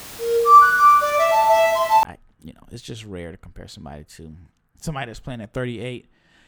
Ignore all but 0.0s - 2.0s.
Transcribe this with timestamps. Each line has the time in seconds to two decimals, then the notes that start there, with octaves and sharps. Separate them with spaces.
0.19 A#4
0.44 D6
0.61 F#6
0.76 D6
1.01 D5
1.18 E5
1.31 A5
1.48 E5
1.75 C6
1.89 A5